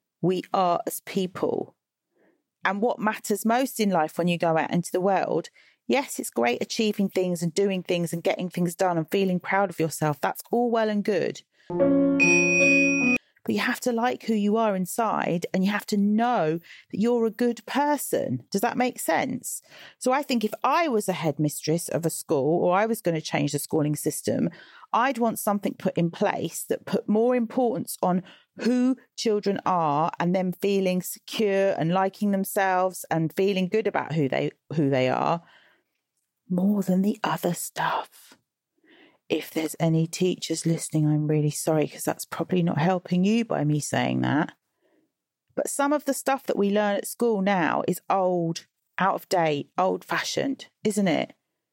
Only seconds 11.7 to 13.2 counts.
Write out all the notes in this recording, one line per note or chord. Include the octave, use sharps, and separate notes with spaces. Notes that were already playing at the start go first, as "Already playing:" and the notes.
Already playing: F3
C#4
F3 D#7
C#4
B3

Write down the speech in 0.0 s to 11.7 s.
we are as people. And what matters most in life when you go out into the world yes, it's great achieving things and doing things and getting things done and feeling proud of yourself. That's all well and good.